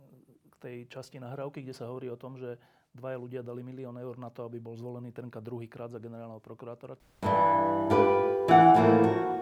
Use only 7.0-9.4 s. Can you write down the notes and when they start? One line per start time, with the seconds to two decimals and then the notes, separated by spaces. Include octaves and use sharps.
7.22 G2 E3 G3
7.90 F4 G4 B4
8.48 E3 F#5
8.74 A2 E3 F3 G3 A#3
9.04 F#4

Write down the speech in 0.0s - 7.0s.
k tej časti nahrávky, kde sa hovorí o tom, že dvaja ľudia dali milión eur na to, aby bol zvolený Trnka druhýkrát za generálneho prokurátora,